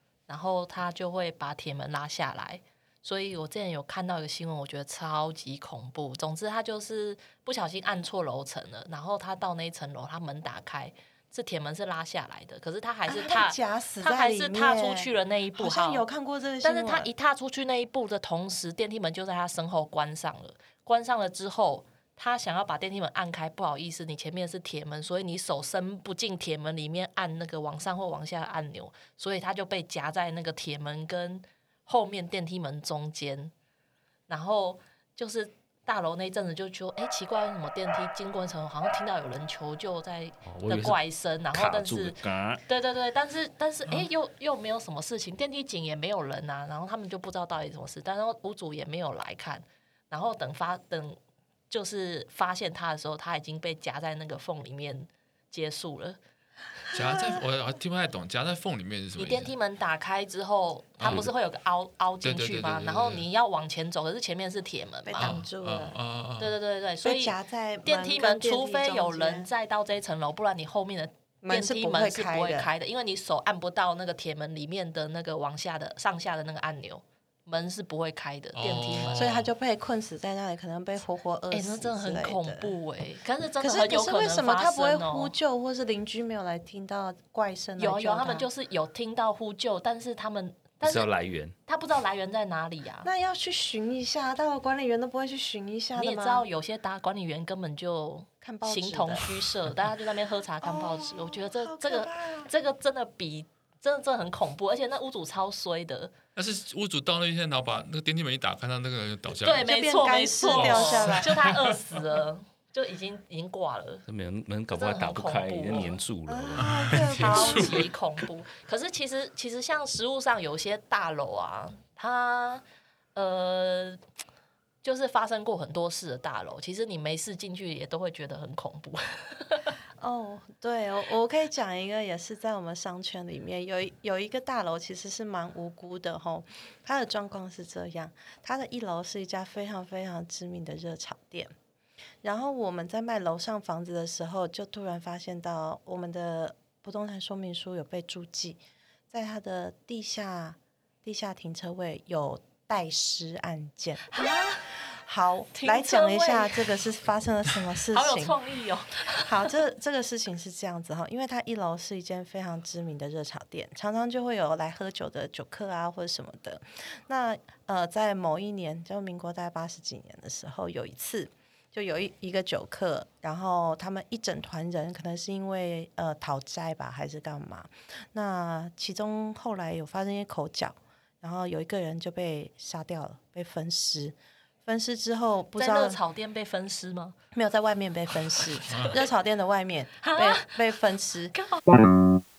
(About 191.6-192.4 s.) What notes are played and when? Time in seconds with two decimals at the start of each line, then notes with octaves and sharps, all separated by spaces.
191.67 F3
191.73 B2
191.78 A2
191.84 F#2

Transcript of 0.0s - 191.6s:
然后他就会把铁门拉下来。所以我之前有看到一个新闻，我觉得超级恐怖。总之，他就是不小心按错楼层了，然后他到那一层楼，他门打开。这铁门是拉下来的，可是他还是踏，啊、他，他还是踏出去了那一步。好像有看过这个，但是他一踏出去那一步的同时，电梯门就在他身后关上了。关上了之后，他想要把电梯门按开，不好意思，你前面是铁门，所以你手伸不进铁门里面按那个往上或往下的按钮，所以他就被夹在那个铁门跟后面电梯门中间，然后就是。大楼那一阵子就说，哎，奇怪，为什么电梯经过的时候，好像听到有人求救在的怪声，然后但是，对对对，但是但是，哎，又又没有什么事情，电梯井也没有人啊，然后他们就不知道到底什么事，但是屋主也没有来看，然后等发等就是发现他的时候，他已经被夹在那个缝里面结束了。夹在我听不太懂，夹在缝里面是什么？你电梯门打开之后，它不是会有个凹凹进去吗？然后你要往前走，可是前面是铁门被挡住了。对对对对，所以夹在电梯门，除非有人再到这一层楼，不然你后面的电梯门是不会开的，因为你手按不到那个铁门里面的那个往下的上下的那个按钮。门是不会开的，电梯门，所以他就被困死在那里，可能被活活饿死。哎，那真的很恐怖哎！可是真的可是可是为什么他不会呼救，或是邻居没有来听到怪声？有有，他们就是有听到呼救，但是他们不知道来源，他不知道来源在哪里呀？那要去寻一下，大楼管理员都不会去寻一下。你也知道，有些大管理员根本就看报纸，形同虚设，大家就在那边喝茶看报纸。我觉得这这个这个真的比。真的真的很恐怖，而且那屋主超衰的。但是屋主到那一天，然后把那个电梯门一打开，他那个人就倒下来，对，没错，没错，掉下来，就他饿死了，就已经已经挂了。门门搞不好打不开，已经黏住了，超级恐怖。可是其实其实像实物上有些大楼啊，它呃就是发生过很多事的大楼，其实你没事进去也都会觉得很恐怖。哦，对，我我可以讲一个，也是在我们商圈里面有有一个大楼，其实是蛮无辜的吼。它的状况是这样，它的一楼是一家非常非常知名的热炒店，然后我们在卖楼上房子的时候，就突然发现到我们的不动产说明书有被注记，在它的地下地下停车位有带尸案件。好，来讲一下这个是发生了什么事情。好有创意哦！好，这这个事情是这样子哈，因为它一楼是一间非常知名的热炒店，常常就会有来喝酒的酒客啊，或者什么的。那呃，在某一年，就民国大概八十几年的时候，有一次，就有一一个酒客，然后他们一整团人，可能是因为呃讨债吧，还是干嘛？那其中后来有发生一些口角，然后有一个人就被杀掉了，被分尸。分尸之后，不知道在热炒店被分尸吗？没有，在外面被分尸。热炒店的外面被被分尸，